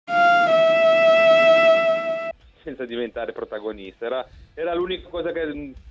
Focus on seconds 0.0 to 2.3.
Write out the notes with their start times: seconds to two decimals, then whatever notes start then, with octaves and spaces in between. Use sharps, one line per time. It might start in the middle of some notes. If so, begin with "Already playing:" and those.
0.11 F5
0.52 E5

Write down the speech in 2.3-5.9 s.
senza diventare protagonista. Era, era l'unica cosa che,